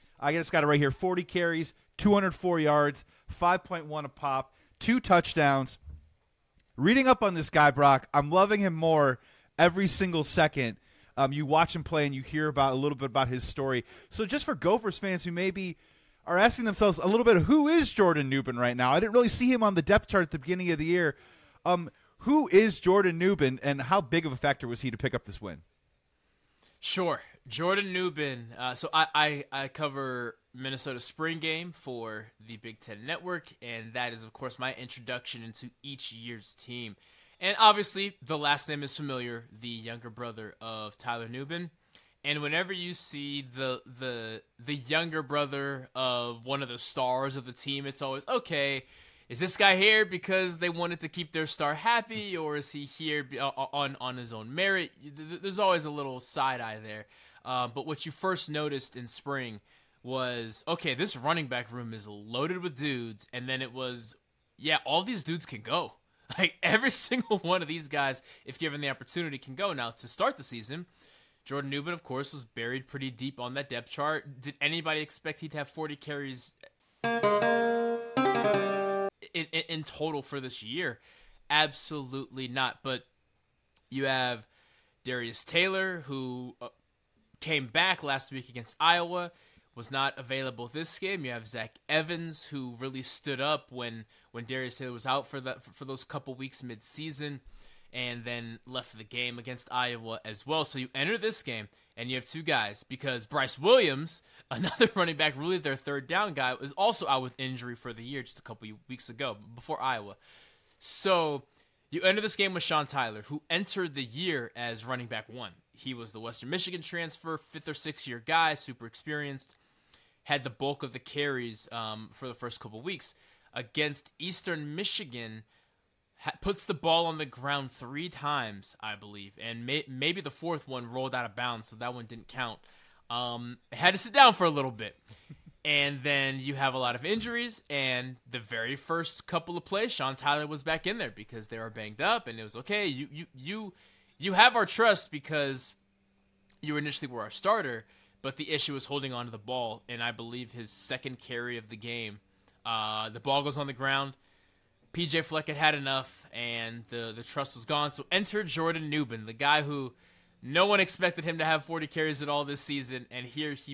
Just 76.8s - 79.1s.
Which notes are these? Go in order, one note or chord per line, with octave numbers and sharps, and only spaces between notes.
A#3
G#3
A#3
C4
G4
A#3
G#3
G3